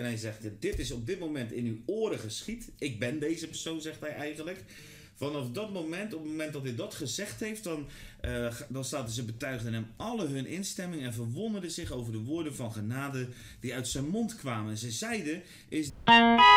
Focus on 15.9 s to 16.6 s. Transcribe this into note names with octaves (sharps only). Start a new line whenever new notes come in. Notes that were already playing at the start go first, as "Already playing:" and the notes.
A#3 A#5
G#4 B5